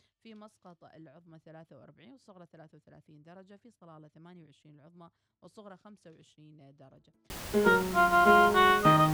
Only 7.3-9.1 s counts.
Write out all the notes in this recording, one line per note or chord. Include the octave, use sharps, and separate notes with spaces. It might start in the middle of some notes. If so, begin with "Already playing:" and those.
G#3
F#3 A#4
F4
F4
G#3 F4
F#4
D#3 D#5
D#5